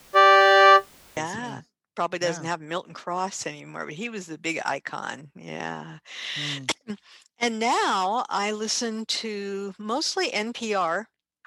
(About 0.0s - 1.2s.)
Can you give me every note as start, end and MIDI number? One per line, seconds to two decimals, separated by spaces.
0.15 0.76 67
0.15 0.76 74